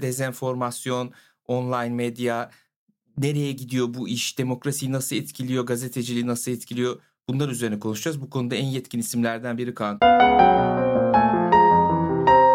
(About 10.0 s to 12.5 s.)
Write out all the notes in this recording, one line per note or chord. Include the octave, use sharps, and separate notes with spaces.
B3 F5
C#2 F#5
F#3 G5
B2
C4
A#2
A3 G#5
F3
G#3 A#5
F2
E3
C3
C4 A#5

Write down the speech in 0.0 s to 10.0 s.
dezenformasyon, online medya, nereye gidiyor bu iş, demokrasiyi nasıl etkiliyor, gazeteciliği nasıl etkiliyor bunlar üzerine konuşacağız. Bu konuda en yetkin isimlerden biri Kaan